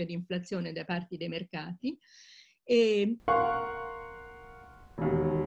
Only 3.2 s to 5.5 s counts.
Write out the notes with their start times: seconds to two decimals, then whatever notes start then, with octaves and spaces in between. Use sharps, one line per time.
3.28 A#4 F5 F#5 C6 C#6 F#6
4.98 E1 D#2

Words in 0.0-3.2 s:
di inflazione da parte dei mercati, eh,